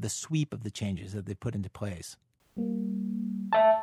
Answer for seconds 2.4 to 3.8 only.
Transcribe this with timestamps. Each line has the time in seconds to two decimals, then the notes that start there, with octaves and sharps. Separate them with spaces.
2.57 G3 A#3
3.53 E5 A5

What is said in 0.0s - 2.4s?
the sweep of the changes that they've put into place,